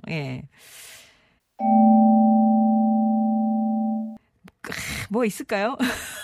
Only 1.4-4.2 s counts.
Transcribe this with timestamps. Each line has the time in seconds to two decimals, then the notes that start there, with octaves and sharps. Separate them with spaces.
1.59 A3 B3 D5 E5 G5